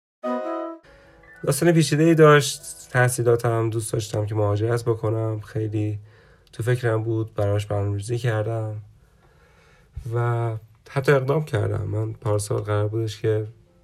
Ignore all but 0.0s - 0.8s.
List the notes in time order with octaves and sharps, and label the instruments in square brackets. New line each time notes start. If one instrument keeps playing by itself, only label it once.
[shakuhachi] B3 [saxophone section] F#4 C5 D#5
[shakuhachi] E4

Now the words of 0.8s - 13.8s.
داستان پیچیده ای داشت تحصیلاتم دوست داشتم که مهاجرت بکنم. خیلی تو فکرم بود براش برنامه‌ریزی کردم و حتی اقدام کردم. من پارسال قرار بودش که